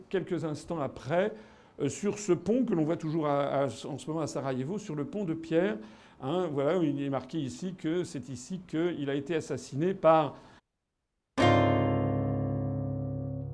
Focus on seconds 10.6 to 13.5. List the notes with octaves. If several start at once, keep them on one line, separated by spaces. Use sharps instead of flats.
C#2 G#2 D3 C4 D#4 F4 C#5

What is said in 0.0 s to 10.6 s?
quelques instants après sur ce pont que l'on voit toujours en ce moment à Sarajevo, sur le pont de pierre. Hein, voilà, il est marqué ici que c'est ici qu'il a été assassiné par